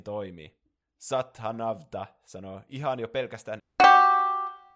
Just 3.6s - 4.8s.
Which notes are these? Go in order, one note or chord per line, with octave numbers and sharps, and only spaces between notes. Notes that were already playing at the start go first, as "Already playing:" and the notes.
F#4 G4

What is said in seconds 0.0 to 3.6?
toimii. Sathanavta sanoo, ihan jo pelkästään